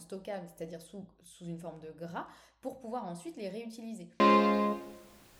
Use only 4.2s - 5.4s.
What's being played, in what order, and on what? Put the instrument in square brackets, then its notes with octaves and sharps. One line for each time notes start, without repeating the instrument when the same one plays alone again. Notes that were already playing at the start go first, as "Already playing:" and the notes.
Already playing: [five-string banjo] G#3 [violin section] C#4 F4 C5